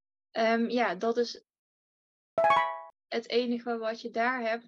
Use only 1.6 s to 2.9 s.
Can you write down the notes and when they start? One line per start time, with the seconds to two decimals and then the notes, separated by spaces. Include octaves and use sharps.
2.38 E5
2.44 G#5
2.50 C#6
2.57 B5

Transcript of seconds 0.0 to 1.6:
Ehm, ja, dat is